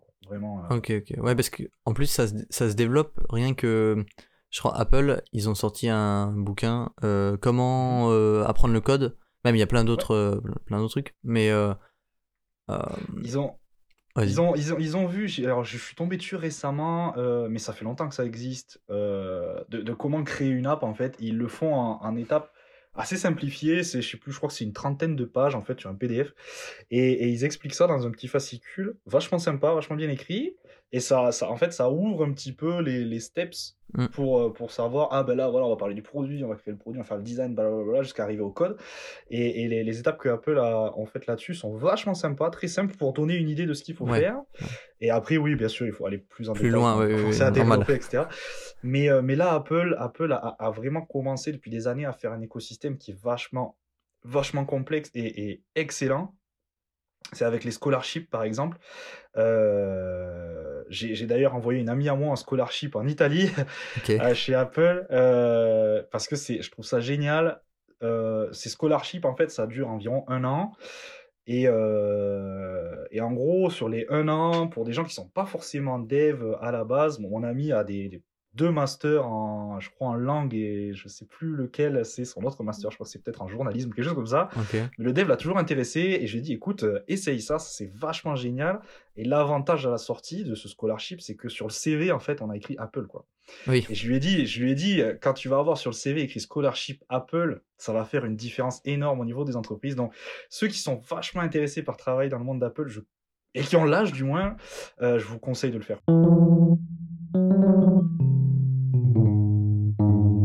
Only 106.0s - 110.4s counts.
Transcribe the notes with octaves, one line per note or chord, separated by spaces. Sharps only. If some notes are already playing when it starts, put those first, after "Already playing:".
E3
F3
F#3
G3
G3
F#3
F3
E3
C3
B2
A2
A2
G#2
G#2
G2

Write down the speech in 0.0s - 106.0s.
Quoi. Vraiment. euh, Ok, ok. Ouais, parce que en plus, ça, se- ça se développe rien que. Je crois Apple, ils ont sorti un bouquin, comment euh, apprendre le code. Même il y a plein d'autres, plein d'autres trucs. Mais Ils ont. Ils ont, ils ont, ils ont vu, alors je suis tombé dessus récemment, euh, mais ça fait longtemps que ça existe, euh, de, de comment créer une app en fait. Ils le font en, en étapes assez simplifiées, c'est, je sais plus, je crois que c'est une trentaine de pages en fait sur un PDF, et, et ils expliquent ça dans un petit fascicule, vachement sympa, vachement bien écrit, et ça, ça en fait, ça ouvre un petit peu les, les steps Mm. pour, euh, pour savoir, ah ben là, voilà, on va parler du produit, on va créer le produit, on va faire le design, blablabla, jusqu'à arriver au code. Et, et les, les étapes que Apple a en fait là-dessus sont vachement sympas, très simples pour donner une idée de ce qu'il faut Ouais. faire. Et après, oui, bien sûr, il faut aller plus en Plus détail, loin, ouais, ouais, à ouais, normal. développer, etc. Mais, euh, mais là, Apple, Apple a, a vraiment commencé depuis des années à faire un écosystème qui est vachement, vachement complexe et, et excellent. C'est avec les scholarships, par exemple. Euh, j'ai j'ai d'ailleurs envoyé une amie à moi en scholarship en Italie Ok. euh, chez Apple euh, parce que c'est, je trouve ça génial. Euh, ces scholarships, en fait, ça dure environ un an. Et, euh, et en gros, sur les un an, pour des gens qui sont pas forcément dev à la base, mon ami a des, des- deux masters en, je crois, en langue et je sais plus lequel c'est son autre master. Je crois que c'est peut-être en journalisme, quelque chose comme ça. Ok. Mais le dev l'a toujours intéressé et je lui ai dit écoute, euh, essaye ça, ça, c'est vachement génial. Et l'avantage à la sortie de ce scholarship, c'est que sur le CV, en fait, on a écrit Apple, quoi. Oui. Et je lui ai dit, je lui ai dit, euh, quand tu vas avoir sur le CV écrit scholarship Apple, ça va faire une différence énorme au niveau des entreprises. Donc, ceux qui sont vachement intéressés par travailler dans le monde d'Apple, je et qui ont l'âge du moins, euh, je vous conseille de le faire.